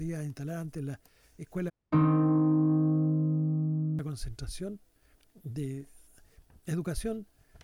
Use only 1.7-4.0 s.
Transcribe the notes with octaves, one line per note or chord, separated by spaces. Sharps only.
D#3 C4 D#4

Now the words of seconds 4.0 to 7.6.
de concentración de educación